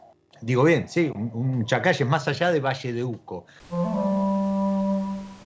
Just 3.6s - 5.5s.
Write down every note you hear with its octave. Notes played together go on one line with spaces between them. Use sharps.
F3
A3
G3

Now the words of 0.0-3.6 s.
Digo bien, sí, un, Chacalle más allá de Valle de Uco.